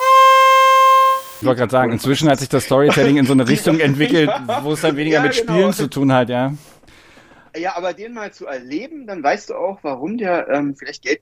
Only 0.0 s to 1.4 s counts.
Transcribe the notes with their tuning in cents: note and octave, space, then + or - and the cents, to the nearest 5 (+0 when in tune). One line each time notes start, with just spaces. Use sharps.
C5 +20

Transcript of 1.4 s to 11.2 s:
Ich wollte gerade sagen, inzwischen hat sich das Storytelling in so eine Richtung entwickelt, wo es dann weniger ja, mit genau. Spielen zu tun hat, ja. Ja, aber den mal zu erleben, dann weißt du auch, warum der ähm, vielleicht Geld